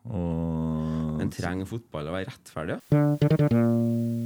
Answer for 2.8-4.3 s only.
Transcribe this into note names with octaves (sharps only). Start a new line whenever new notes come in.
D3
D3
D#3
D3
A#2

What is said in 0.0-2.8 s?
Og... Men trenger fotball å være rettferdig?